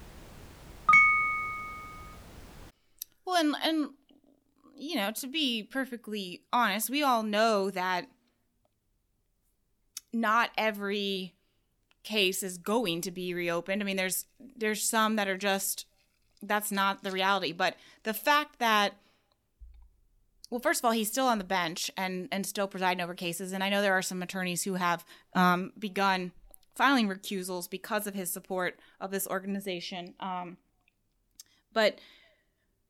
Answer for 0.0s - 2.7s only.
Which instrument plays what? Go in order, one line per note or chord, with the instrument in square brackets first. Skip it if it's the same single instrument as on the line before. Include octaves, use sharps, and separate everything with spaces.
[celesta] D#6 C#7